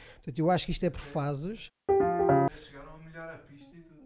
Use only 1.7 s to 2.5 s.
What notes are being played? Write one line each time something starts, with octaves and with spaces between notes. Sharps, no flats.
G4
F3 F4
G4
C#3